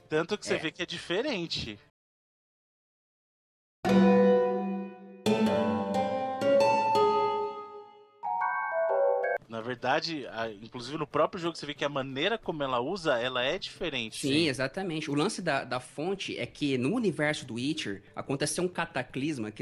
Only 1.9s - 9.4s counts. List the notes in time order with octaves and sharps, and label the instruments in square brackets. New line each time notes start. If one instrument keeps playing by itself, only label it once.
[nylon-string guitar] G3 F4 [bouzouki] F#4 B4
[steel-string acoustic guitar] A3
G2
C4
C#4
A5
G#4
[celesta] F#5 G#5 A#5
A5 B5 C#6 F#6 G6 C#7
E5
G4 B4 C#5 D#5 G5 A5
C5 D5 F5 G6 G#6 C#7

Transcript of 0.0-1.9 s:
Tanto que você é. vê que é diferente.